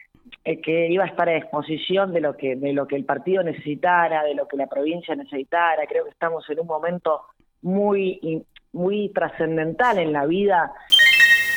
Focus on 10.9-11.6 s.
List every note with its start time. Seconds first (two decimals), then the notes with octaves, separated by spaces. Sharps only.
10.92 G7
10.99 A#6
11.06 C7
11.13 E7
11.20 A#6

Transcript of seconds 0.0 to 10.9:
eh, que iba a estar a disposición de lo que de lo que el partido necesitara, de lo que la provincia necesitara. Creo que estamos en un momento muy muy trascendental en la vida